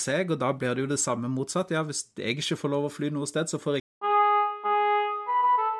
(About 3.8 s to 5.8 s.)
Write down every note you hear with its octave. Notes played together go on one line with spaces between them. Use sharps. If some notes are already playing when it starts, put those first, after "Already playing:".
G#4
G#4
B4
B4
A4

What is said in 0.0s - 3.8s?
seg, og da blir det jo det samme motsatt. Ja, hvis jeg ikke får lov å fly noe sted, så får